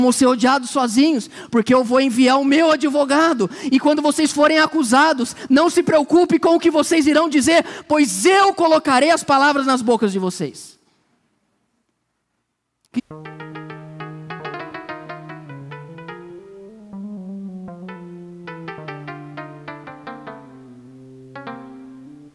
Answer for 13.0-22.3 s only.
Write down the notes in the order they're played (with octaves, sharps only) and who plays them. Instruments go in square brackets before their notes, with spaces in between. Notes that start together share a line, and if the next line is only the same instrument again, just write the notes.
[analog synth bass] D#3
[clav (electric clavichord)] G4 A4
G#4 A#4
G#4 A#4
G4 A4
F#4 G#4
[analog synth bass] E3 [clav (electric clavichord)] F#4 G#4
[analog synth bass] D#3
[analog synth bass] D3 [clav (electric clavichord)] F#4 G#4
[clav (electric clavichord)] F4
[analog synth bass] D#3 [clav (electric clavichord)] E4 F#4
[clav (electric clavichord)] E4 F#4
D#4 F4
D#4 F4
E4 F#4
[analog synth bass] D3
[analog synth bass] C#3 [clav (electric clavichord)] B4
[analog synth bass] D3 [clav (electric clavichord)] A4 B4
[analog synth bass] E3
[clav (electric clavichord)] B4
[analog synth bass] F3 [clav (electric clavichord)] G#4 A#4
[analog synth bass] G3
A3
G#3
G3
G#3
F#3
G3
F#3
F3
F#3
[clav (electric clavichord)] A4 B4
[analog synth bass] F3
[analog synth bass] E3 [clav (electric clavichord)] A4 B4
[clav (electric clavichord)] G4 A4
[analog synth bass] D#3
[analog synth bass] D3 [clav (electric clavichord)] G4 A4
[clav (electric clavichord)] F4 G4
D#4 F4
D4 E4
C4 D4
A#3 C4
[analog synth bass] C#3 [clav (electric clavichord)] A3 B3
[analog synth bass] C3
B2
C3
[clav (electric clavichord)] C#4
A#3 C4
[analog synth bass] D3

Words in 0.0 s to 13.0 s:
vão ser odiados sozinhos, porque eu vou enviar o meu advogado. E quando vocês forem acusados, não se preocupe com o que vocês irão dizer, pois eu colocarei as palavras nas bocas de vocês. O